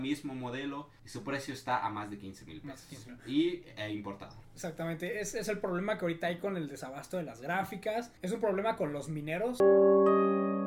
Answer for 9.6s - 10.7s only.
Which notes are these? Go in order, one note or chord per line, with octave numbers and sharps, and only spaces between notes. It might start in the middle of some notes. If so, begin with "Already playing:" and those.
Already playing: G2 G3 C#4 C#5
D#5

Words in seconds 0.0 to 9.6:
mismo modelo y su precio está a más de 15 mil de pesos 15,000. y e importado. Exactamente, es, es el problema que ahorita hay con el desabasto de las gráficas. Es un problema con los mineros.